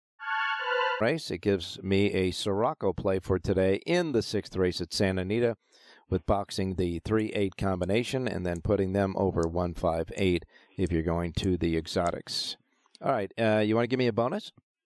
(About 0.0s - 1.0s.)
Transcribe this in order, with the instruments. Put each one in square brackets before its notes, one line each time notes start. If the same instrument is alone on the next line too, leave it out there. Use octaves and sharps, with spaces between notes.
[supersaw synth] A5 C#6 F6 F#6 G#6
B4 C5 A5 B5 F6 F#6